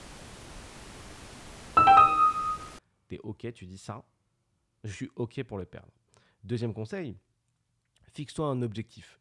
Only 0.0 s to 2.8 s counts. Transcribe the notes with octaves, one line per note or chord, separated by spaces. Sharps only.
E6
G5
D#6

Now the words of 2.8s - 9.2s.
tu es OK, tu dis ça, je suis OK pour le perdre. Deuxième conseil, Fixe-toi un objectif.